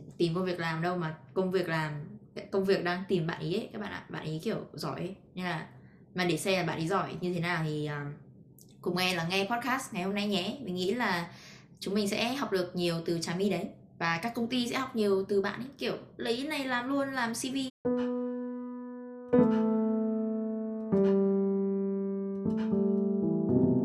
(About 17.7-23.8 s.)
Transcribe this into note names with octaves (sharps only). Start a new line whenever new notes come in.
B3
B3
A3
G3
A3
G3
E3
B2
C3
B2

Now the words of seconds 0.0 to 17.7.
tìm công việc làm đâu mà công việc làm công việc đang tìm bạn ấy, ấy các bạn ạ. Bạn ấy kiểu giỏi ấy. nên là mà để xem là bạn ấy giỏi như thế nào thì uh, cùng nghe là nghe podcast ngày hôm nay nhé. Mình nghĩ là chúng mình sẽ học được nhiều từ trà my đấy. Và các công ty sẽ học nhiều từ bạn ấy. Kiểu lấy này làm luôn làm cv